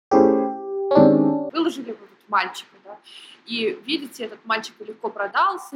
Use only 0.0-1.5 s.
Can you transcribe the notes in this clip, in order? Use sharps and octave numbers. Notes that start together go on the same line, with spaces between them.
A3 C#4 E4 G4 G#4 C5
C#4
D#3 G#3 C4 D4